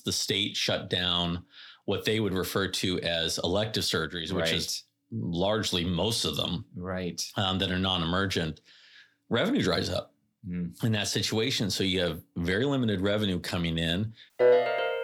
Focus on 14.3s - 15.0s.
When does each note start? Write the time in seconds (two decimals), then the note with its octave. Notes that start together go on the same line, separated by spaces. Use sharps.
14.39 B2 D5 E5
14.52 D#5 F5
14.66 A#4 C5
14.78 A#4 C5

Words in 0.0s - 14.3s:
the state shut down what they would refer to as elective surgeries, which right. is largely most of them right. um, that are non emergent, revenue dries up Mm. in that situation. So you have very limited revenue coming in.